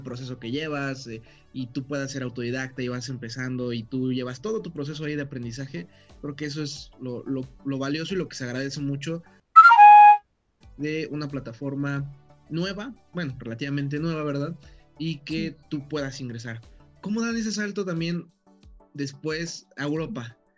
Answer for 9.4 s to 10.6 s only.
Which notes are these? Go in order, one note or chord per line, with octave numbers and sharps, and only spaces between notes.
E6
F6
A#5
G#5